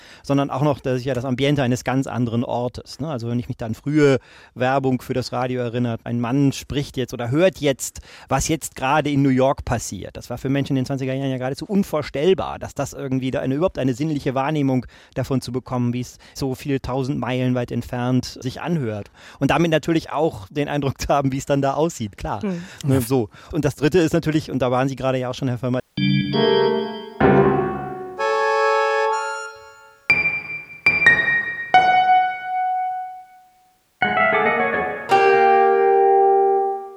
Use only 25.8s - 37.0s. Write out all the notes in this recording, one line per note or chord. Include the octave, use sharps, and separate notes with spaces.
C#3 G3 D4
A3 A#3 G4 G#4
C#2 G3
F#4
A4 C#5 G#5
F6
D7
D7
A#6
F#5
G#3 F#5
E5 F5
G#4 A4 F#5 D6
A#3 D#5 F#5
C#5
G#4 A4 C#5 D5
A#3 G4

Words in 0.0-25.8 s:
sondern auch noch, dass ich ja das Ambiente eines ganz anderen Ortes. Ne? Also wenn ich mich da an frühe Werbung für das Radio erinnert, ein Mann spricht jetzt oder hört jetzt, was jetzt gerade in New York passiert. Das war für Menschen in den 20er Jahren ja geradezu unvorstellbar, dass das irgendwie da eine, überhaupt eine sinnliche Wahrnehmung davon zu bekommen, wie es so viele tausend Meilen weit entfernt sich anhört. Und damit natürlich auch den Eindruck zu haben, wie es dann da aussieht, klar. Mhm. So. Und das dritte ist natürlich, und da waren Sie gerade ja auch schon, Herr Firma,